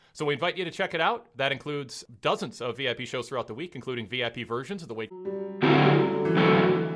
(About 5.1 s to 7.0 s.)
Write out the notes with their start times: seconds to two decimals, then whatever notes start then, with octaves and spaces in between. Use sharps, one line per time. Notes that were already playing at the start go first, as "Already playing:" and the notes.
Already playing: F#3
5.25 G3
5.62 D3 F#3 G3 C4 E4
5.74 A3
5.84 G3
6.00 F#3
6.12 D3
6.25 E3
6.37 A2 D3 F#3 C4 F#4 A4
6.75 E3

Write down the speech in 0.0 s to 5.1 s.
So we invite you to check it out. That includes dozens of VIP shows throughout the week, including VIP versions of the Wade